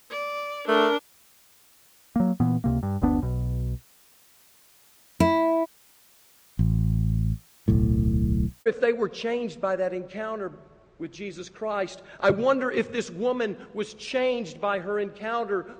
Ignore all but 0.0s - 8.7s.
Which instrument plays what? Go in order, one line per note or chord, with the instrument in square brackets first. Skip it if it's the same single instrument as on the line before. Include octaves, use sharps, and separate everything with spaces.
[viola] D5
[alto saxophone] A3 [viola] D4 [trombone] A#4
[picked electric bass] F#3 A#3
A#2 E3 B3
C#2 C3 A#3
G2
F#1 D2 B3 D4
B1 B2
[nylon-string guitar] E4
[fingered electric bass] A1
D1 B1 A2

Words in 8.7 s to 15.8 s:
if they were changed by that encounter with Jesus Christ. I wonder if this woman was changed by her encounter